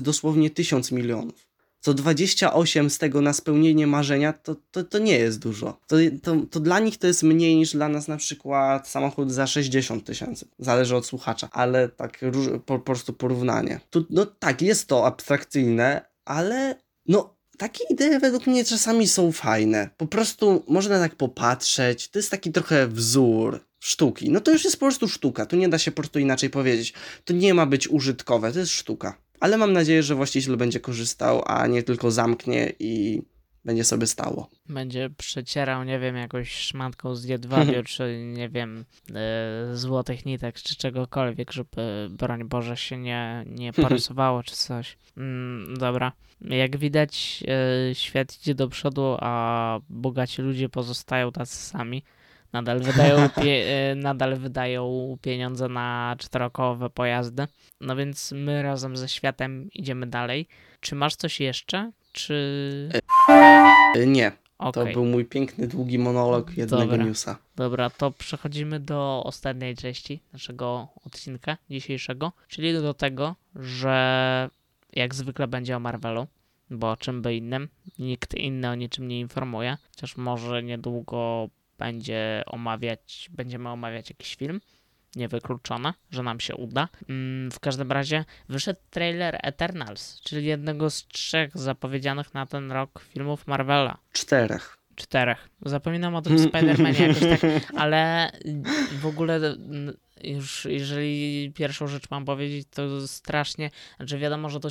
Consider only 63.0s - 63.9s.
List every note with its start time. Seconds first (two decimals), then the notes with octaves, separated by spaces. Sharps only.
63.10 C6
63.28 D4 E5 G5
63.41 A#5
63.65 B5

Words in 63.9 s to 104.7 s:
Nie, Okej. to był mój piękny, długi monolog jednego Dobra. newsa. Dobra, to przechodzimy do ostatniej części naszego odcinka dzisiejszego, czyli do tego, że jak zwykle będzie o Marvelu, bo o czym by innym, nikt inny o niczym nie informuje, chociaż może niedługo będzie omawiać, będziemy omawiać jakiś film, niewykluczone, że nam się uda. Mm, w każdym razie wyszedł trailer Eternals, czyli jednego z trzech zapowiedzianych na ten rok filmów Marvela. Czterech. Czterech. Zapominam o tym Spider-Manie jakoś tak, ale w ogóle n- już jeżeli pierwszą rzecz mam powiedzieć, to strasznie, znaczy wiadomo, że to